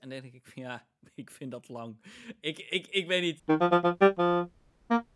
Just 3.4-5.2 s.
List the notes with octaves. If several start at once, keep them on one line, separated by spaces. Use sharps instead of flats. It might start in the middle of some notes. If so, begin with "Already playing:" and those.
D#3
F3
F3
F3
G3
F3
A#3